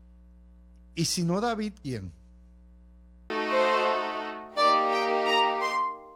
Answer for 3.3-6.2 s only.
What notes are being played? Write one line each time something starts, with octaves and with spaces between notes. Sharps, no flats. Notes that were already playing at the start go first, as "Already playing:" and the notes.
Already playing: A3 D#4 F#4 A4
C5
A#3 D#4 G4 D5
G5
A#5
C6